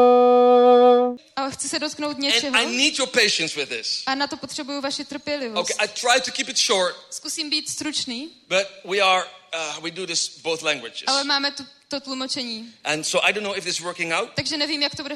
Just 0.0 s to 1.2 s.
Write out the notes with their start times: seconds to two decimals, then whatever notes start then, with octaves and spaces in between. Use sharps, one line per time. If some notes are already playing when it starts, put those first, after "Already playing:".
Already playing: B3